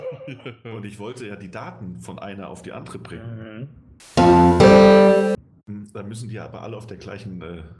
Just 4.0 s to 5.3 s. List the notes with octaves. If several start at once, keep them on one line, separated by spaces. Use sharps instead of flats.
F2
G3 A4 C5